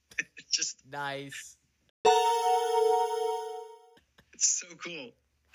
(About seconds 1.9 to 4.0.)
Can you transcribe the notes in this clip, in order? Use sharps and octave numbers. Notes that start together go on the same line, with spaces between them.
A4 A#4 F#5 A#5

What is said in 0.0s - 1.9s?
it's just, nice.